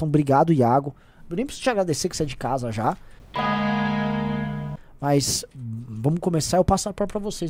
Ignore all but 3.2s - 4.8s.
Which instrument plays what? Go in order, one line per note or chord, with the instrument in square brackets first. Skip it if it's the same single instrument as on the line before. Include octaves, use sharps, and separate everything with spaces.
[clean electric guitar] D2 D#5 [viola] G#3 [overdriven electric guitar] A#3 [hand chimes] F#5 B5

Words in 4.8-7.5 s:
Mas vamos começar, eu passo a palavra pra vocês.